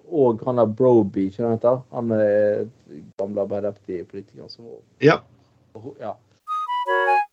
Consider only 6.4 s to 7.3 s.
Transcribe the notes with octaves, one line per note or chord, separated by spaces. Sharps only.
D#6
B5
F#4 A#4 C#5 B5
G#5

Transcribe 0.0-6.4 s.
og han der Broby, ikke han heter? Han eh, gamle Arbeiderparti-politikeren som var ja. ja.